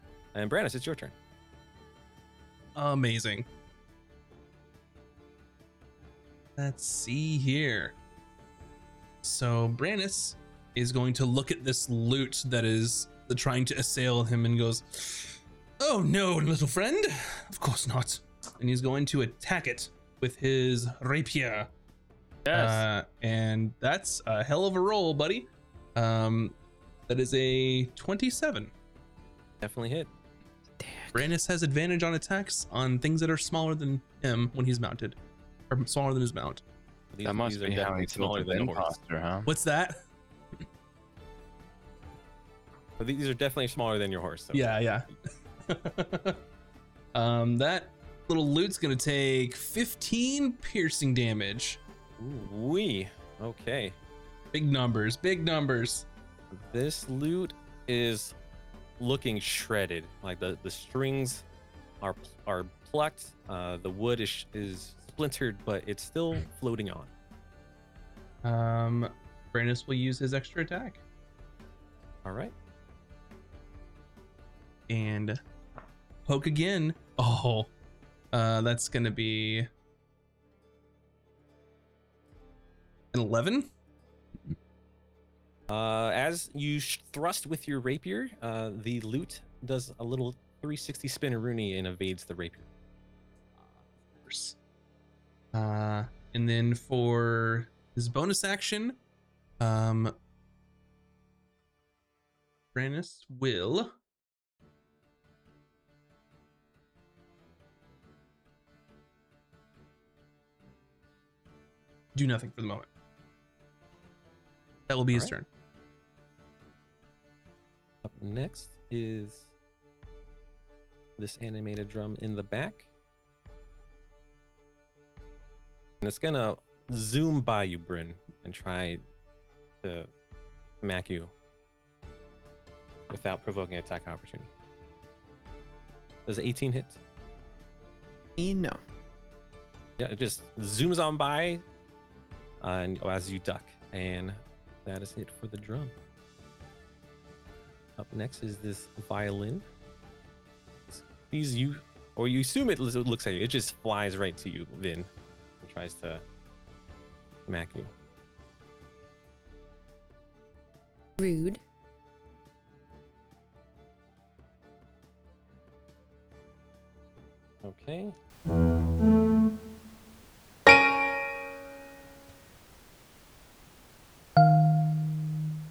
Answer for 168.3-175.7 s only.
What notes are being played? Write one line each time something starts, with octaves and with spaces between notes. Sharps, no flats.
E2
A3
C#4 A#4 A#6 D7 D#7
D#3 F5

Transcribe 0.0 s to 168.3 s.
And Brandis, it's your turn. amazing. Let's see here. So Brannis is going to look at this lute that is trying to assail him and goes, "Oh no, little friend! Of course not." And he's going to attack it with his rapier. Yes. Uh, and that's a hell of a roll, buddy. Um, that is a 27. Definitely hit. Brandis has advantage on attacks on things that are smaller than him when he's mounted, or smaller than his mount. These, that must these be how definitely he smaller smaller than than imposter, huh? What's that? But these are definitely smaller than your horse. So. Yeah, yeah. um, that little lute's gonna take 15 piercing damage. We okay. Big numbers, big numbers. This lute is looking shredded. Like the the strings are are plucked. Uh, the wood is is splintered, but it's still floating on. Um, Brandis will use his extra attack All right. and poke again. Oh, uh, that's gonna be an 11. Uh, as you sh- thrust with your rapier, uh, the lute does a little 360 spin Rooney and evades the rapier. course. Uh, and then for his bonus action, um, Brannis will. Do nothing for the moment. That will be his Alright. turn. Up next is this animated drum in the back. And it's gonna zoom by you, Bryn, and try to smack you without provoking an attack opportunity. Does 18 hit? Eh, No. Yeah, it just zooms on by uh, and as you duck. And that is it for the drum. Up next is this violin. These you, or you assume it looks at you. It just flies right to you, Vin, and tries to smack you. Rude. Okay.